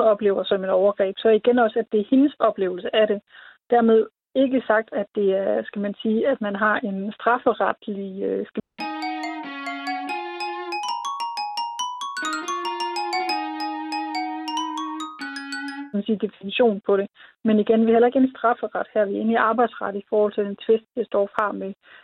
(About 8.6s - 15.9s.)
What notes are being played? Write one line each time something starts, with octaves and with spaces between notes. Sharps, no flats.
D#4 G#5
F#5
F5
C#4
F5
F#5
F4 G#5
G#5
G#5
B5
A#5
C#6
A#5
G#5
A#5
B5
C#6
F#6
D#4 D#6
F6
F4
C#6
F4 A#5
A#5
G#5
F#5
F4
D#4 G#5
G#5
G#5
F#5
A#5
B5
C#6
D#6
C#4 F#6
G#6
F#6
G#6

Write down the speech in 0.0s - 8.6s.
oplever som et overgreb, så igen også, at det er hendes oplevelse af det. Dermed ikke sagt, at det er, skal man sige, at man har en strafferetlig, øh, skal